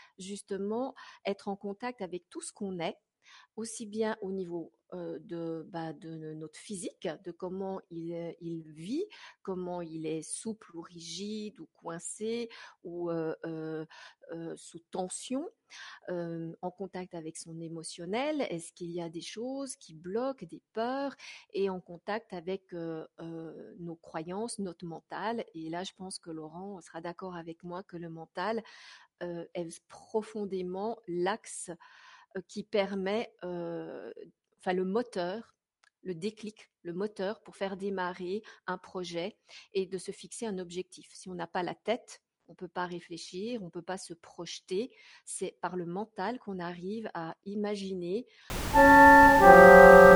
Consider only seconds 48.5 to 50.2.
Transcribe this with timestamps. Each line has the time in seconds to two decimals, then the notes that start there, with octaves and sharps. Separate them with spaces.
48.74 C#4 A5
49.41 F3 F#3 G4